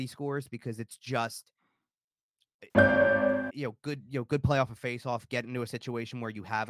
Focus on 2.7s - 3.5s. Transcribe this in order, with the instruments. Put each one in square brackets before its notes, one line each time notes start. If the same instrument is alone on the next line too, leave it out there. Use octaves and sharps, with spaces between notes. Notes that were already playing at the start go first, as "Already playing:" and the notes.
[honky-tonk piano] G#1 C#5 D5 G6